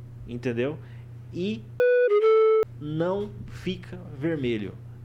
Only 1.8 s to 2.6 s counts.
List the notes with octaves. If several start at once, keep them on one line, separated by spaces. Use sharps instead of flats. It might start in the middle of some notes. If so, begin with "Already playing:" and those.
Already playing: B4
G#4
A4